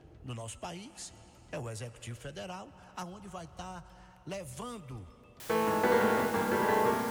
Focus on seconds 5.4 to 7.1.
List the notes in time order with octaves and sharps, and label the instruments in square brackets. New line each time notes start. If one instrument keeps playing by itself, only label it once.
[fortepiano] E3 A3
G#2
G3 B3
A#3
G#2 A3
A#3
E3 B3
G2 A#3
G3 A3
G#3
G2 A3
C3 A#3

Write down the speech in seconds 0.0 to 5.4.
do nosso país, é o Executivo Federal, aonde vai estar levando